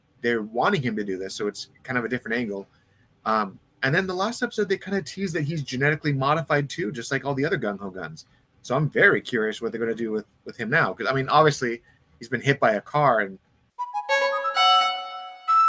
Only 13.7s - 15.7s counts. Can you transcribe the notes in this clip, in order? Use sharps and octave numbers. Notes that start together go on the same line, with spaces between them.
B5
G#5
C#5 A5
B5
D#6
E6
F#5 E6
E6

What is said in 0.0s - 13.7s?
They're wanting him to do this, so it's kind of a different angle. Um, and then the last episode, they kind of tease that he's genetically modified too, just like all the other Gung Ho Guns. So I'm very curious what they're going to do with with him now. Because I mean, obviously, he's been hit by a car and